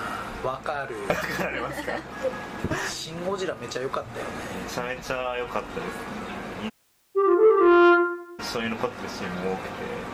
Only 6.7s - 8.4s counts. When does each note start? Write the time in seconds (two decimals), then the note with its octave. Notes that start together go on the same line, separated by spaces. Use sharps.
7.15 G4
7.26 F4
7.37 A4
7.48 G4
7.59 F4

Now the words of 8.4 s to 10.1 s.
印象に残ってるシーンも多くて